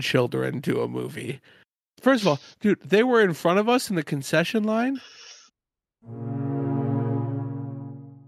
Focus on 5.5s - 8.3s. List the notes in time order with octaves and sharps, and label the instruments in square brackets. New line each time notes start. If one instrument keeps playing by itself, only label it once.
[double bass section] A#2 C#3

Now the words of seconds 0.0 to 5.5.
children to a movie. First of all, dude, they were in front of us in the concession line.